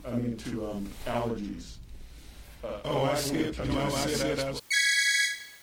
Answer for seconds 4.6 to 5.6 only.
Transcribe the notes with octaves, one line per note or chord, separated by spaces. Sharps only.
G#6 B6 C#7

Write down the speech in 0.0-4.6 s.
I mean, to um, allergies. Uh, oh, I see it. You know, I said I,